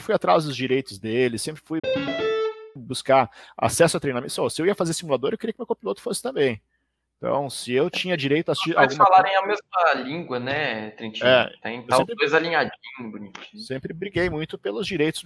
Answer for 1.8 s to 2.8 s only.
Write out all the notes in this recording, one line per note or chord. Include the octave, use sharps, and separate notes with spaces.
C5
C#4
E5
A4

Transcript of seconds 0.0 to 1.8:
fui atrás dos direitos deles, sempre fui